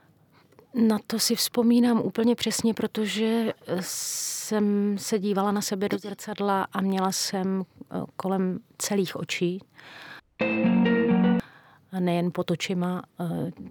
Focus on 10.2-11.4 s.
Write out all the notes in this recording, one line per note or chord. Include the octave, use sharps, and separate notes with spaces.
A2 C5
F#3 A#3
A2 A#4
F#3 A#3
B4